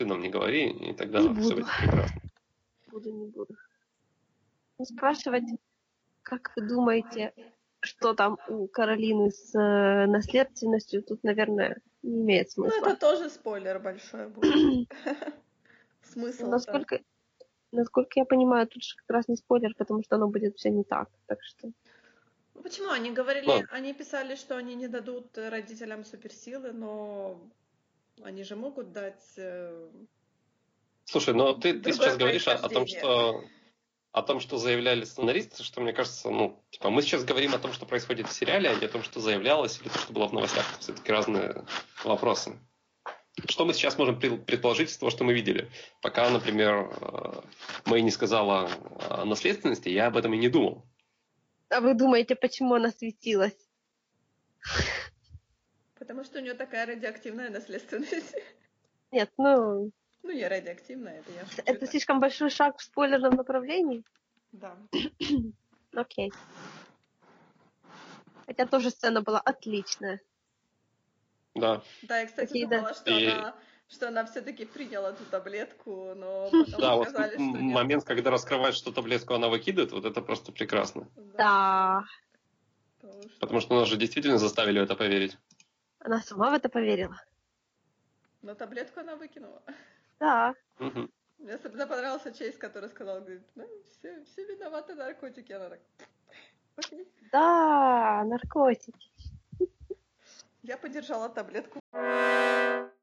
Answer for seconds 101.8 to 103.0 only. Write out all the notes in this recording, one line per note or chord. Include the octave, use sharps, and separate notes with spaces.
B3 C4 G4 C5 D#5 E5